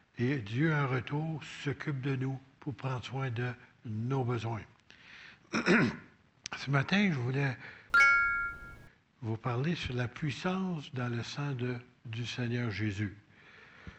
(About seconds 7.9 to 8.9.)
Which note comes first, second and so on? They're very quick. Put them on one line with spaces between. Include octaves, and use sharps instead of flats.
F6 G#6 C#7